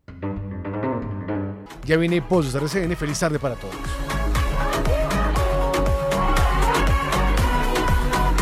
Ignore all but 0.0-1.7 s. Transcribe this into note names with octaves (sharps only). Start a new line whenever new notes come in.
F2
G2
G2
F2
G2
G#2
C3
A#2
G#2
G2
F2
G#2
G2